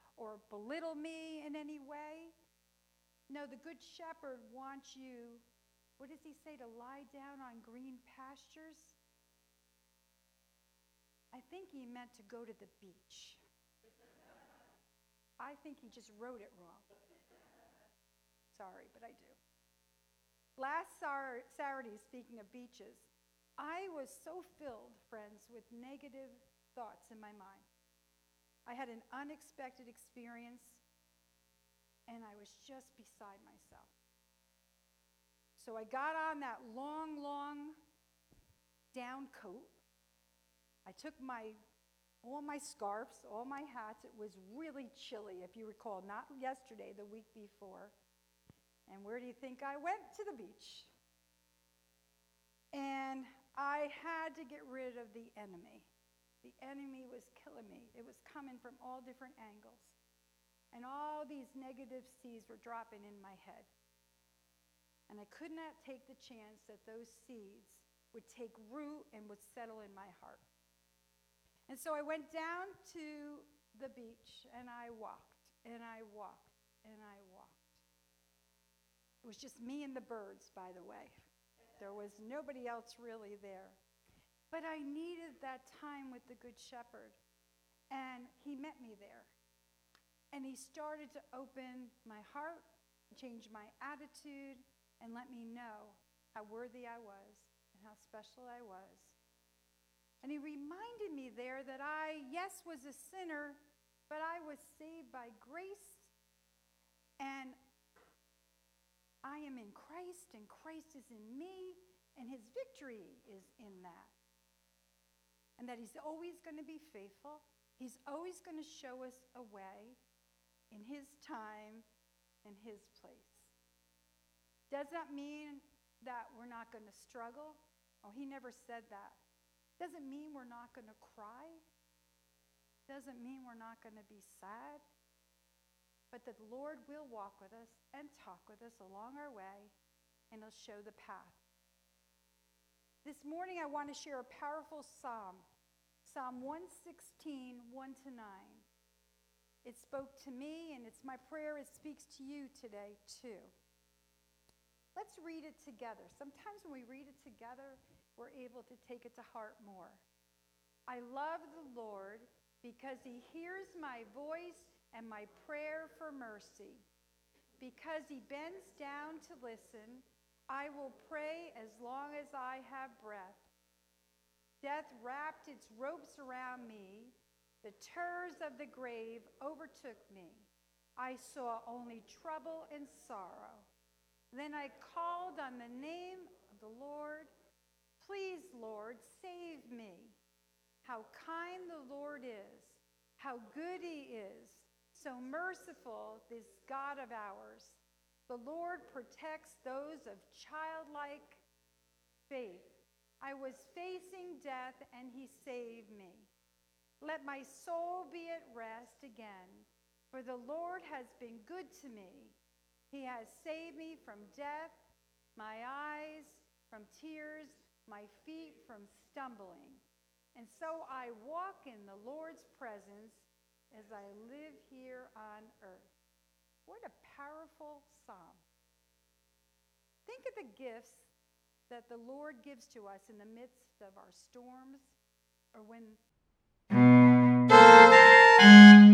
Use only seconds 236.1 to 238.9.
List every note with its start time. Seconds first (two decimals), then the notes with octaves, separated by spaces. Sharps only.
236.72 B2
237.50 A#3 A4 C5
237.91 A#4 A5
238.38 G#3 F#5 G#5 C6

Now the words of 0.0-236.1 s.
or belittle me in any way. No, the Good Shepherd wants you, what does he say, to lie down on green pastures? I think he meant to go to the beach. I think he just wrote it wrong. Sorry, but I do. Last Saturday, speaking of beaches, I was so filled, friends, with negative thoughts in my mind. I had an unexpected experience, and I was just beside myself. So I got on that long, long down coat. I took my all my scarves, all my hats. It was really chilly, if you recall, not yesterday, the week before. And where do you think I went? To the beach. And I had to get rid of the enemy. The enemy was killing me, it was coming from all different angles. And all these negative seeds were dropping in my head. And I could not take the chance that those seeds would take root and would settle in my heart. And so I went down to the beach and I walked and I walked and I walked. It was just me and the birds, by the way. There was nobody else really there. But I needed that time with the Good Shepherd. And he met me there. And he started to open my heart, change my attitude, and let me know how worthy I was and how special I was. And he reminded me there that I, yes, was a sinner, but I was saved by grace. And I am in Christ, and Christ is in me, and his victory is in that. And that he's always going to be faithful, he's always going to show us a way in his time and his place. Does that mean that we're not going to struggle? Oh, he never said that. Doesn't mean we're not going to cry. Doesn't mean we're not going to be sad. But the Lord will walk with us and talk with us along our way, and He'll show the path. This morning, I want to share a powerful psalm Psalm 116, 1 to 9. It spoke to me, and it's my prayer it speaks to you today, too. Let's read it together. Sometimes when we read it together, we're able to take it to heart more. I love the Lord because he hears my voice and my prayer for mercy. Because he bends down to listen, I will pray as long as I have breath. Death wrapped its ropes around me. The terrors of the grave overtook me. I saw only trouble and sorrow. Then I called on the name of the Lord. Please, Lord, save me. How kind the Lord is, how good he is, so merciful, this God of ours. The Lord protects those of childlike faith. I was facing death, and he saved me. Let my soul be at rest again, for the Lord has been good to me. He has saved me from death, my eyes from tears, my feet from stumbling. And so I walk in the Lord's presence as I live here on earth. What a powerful psalm. Think of the gifts that the Lord gives to us in the midst of our storms or when